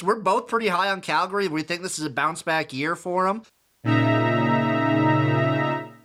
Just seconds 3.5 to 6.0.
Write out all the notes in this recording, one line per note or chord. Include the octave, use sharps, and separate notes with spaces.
A#2 C#3 D#4 E5 A#5